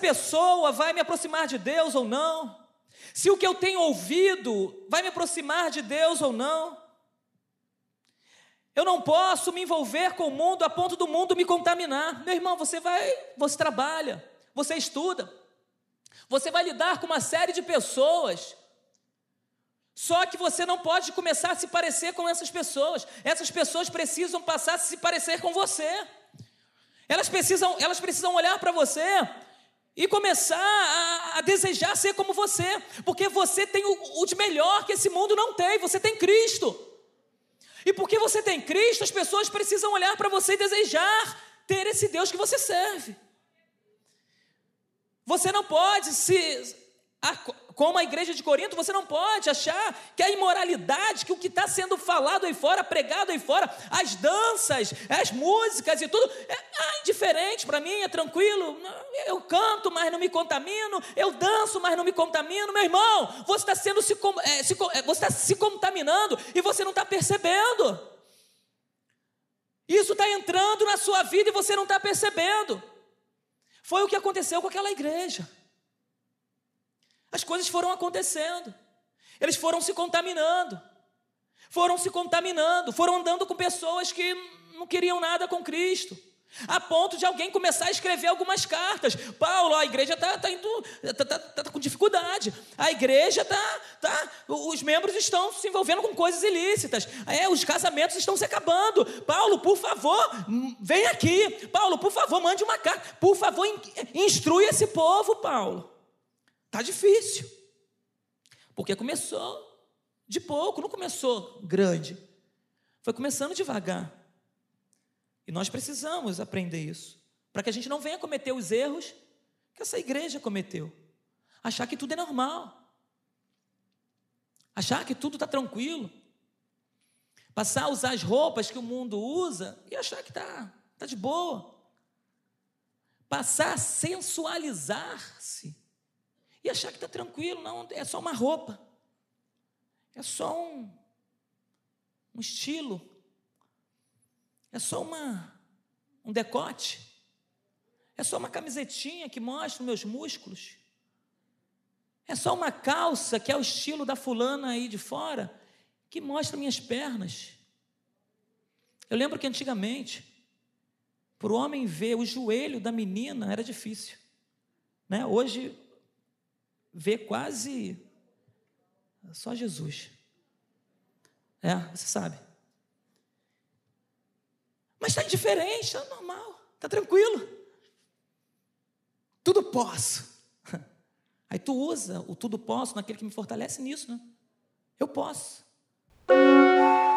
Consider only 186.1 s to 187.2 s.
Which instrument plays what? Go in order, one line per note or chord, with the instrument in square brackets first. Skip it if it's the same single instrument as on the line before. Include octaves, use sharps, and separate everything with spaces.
[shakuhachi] C#4 [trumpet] F#4 [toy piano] C5
[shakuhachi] A5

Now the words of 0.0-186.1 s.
pessoa vai me aproximar de Deus ou não, se o que eu tenho ouvido vai me aproximar de Deus ou não. Eu não posso me envolver com o mundo a ponto do mundo me contaminar. Meu irmão, você vai, você trabalha, você estuda, você vai lidar com uma série de pessoas. Só que você não pode começar a se parecer com essas pessoas. Essas pessoas precisam passar a se parecer com você. Elas precisam, elas precisam olhar para você e começar a, a, desejar ser como você, porque você tem o, o de melhor que esse mundo não tem. Você tem Cristo. E porque você tem Cristo, as pessoas precisam olhar para você e desejar ter esse Deus que você serve. Você não pode se. Como a igreja de Corinto, você não pode achar que a imoralidade, que o que está sendo falado aí fora, pregado aí fora, as danças, as músicas e tudo, é ah, indiferente para mim, é tranquilo. Eu canto, mas não me contamino. Eu danço, mas não me contamino. Meu irmão, você está sendo se, é, se, é, você está se contaminando e você não está percebendo. Isso está entrando na sua vida e você não está percebendo. Foi o que aconteceu com aquela igreja. As coisas foram acontecendo. Eles foram se contaminando. Foram se contaminando, foram andando com pessoas que não queriam nada com Cristo. A ponto de alguém começar a escrever algumas cartas. Paulo, a igreja está tá indo, tá, tá, tá, tá, com dificuldade. A igreja está, tá, os membros estão se envolvendo com coisas ilícitas. É, os casamentos estão se acabando. Paulo, por favor, vem aqui. Paulo, por favor, mande uma carta. Por favor, instrui esse povo, Paulo. Tá difícil, porque começou de pouco, não começou grande. Foi começando devagar. E nós precisamos aprender isso, para que a gente não venha cometer os erros que essa igreja cometeu. Achar que tudo é normal. Achar que tudo está tranquilo. Passar a usar as roupas que o mundo usa e achar que está tá de boa. Passar a sensualizar-se achar que está tranquilo. Não, é só uma roupa. É só um, um estilo. É só uma, um decote. É só uma camisetinha que mostra meus músculos. É só uma calça que é o estilo da fulana aí de fora, que mostra minhas pernas. Eu lembro que antigamente, para o homem ver o joelho da menina era difícil. Né? Hoje, vê quase só Jesus. É, você sabe. Mas está indiferente, está normal, está tranquilo. Tudo posso. Aí tu usa o tudo posso naquele que me fortalece nisso, né? Eu posso